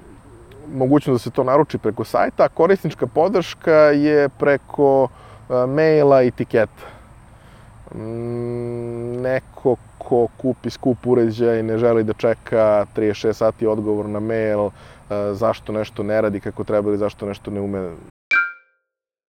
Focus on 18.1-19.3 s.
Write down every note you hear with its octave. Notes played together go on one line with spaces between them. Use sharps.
F6 G6 D7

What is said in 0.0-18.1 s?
mogućnost da se to naruči preko sajta, a korisnička podrška je preko e, maila i tiketa. Mm, neko ko kupi skup uređaj i ne želi da čeka 36 sati odgovor na mail, e, zašto nešto ne radi kako treba ili zašto nešto ne ume